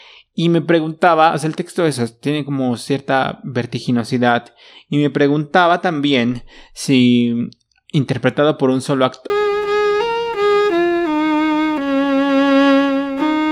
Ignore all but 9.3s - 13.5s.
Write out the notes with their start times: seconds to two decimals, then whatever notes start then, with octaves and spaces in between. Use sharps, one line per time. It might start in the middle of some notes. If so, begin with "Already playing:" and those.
Already playing: G#4
9.66 G#4
10.01 A#4
10.36 G#4
10.72 F4
11.07 D#4
11.77 C#4
13.18 D#4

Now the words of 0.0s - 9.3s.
Y me preguntaba, o sea, el texto eso tiene como cierta vertiginosidad. Y me preguntaba también si interpretado por un solo actor.